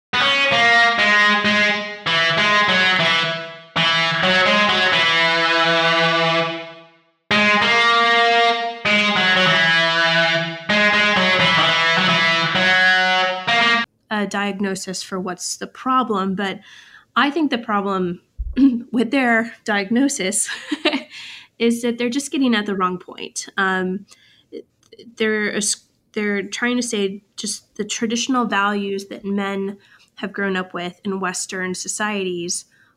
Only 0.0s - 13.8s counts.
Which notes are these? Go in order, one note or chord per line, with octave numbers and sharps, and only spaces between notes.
B3
C#4
A#3
G#3
G#3
E3
G#3
F#3
E3
E3
F#3
G#3
F#3
E3
G#3
A#3
G#3
F#3
F#3
E3
G#3
G#3
F#3
E3
D#3
E3
F#3
E3
F#3
A#3
A#3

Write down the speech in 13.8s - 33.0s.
a diagnosis for what's the problem. But I think the problem with their diagnosis is that they're just getting at the wrong point. Um, they're they're trying to say just the traditional values that men have grown up with in Western societies